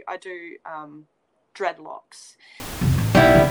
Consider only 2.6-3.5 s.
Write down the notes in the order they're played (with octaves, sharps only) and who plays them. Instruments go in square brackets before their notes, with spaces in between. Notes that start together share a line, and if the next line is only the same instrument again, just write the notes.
[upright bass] F1 B1
A1
[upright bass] B1 D#4 [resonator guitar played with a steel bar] G3 B3 E4
[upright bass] C#2 D3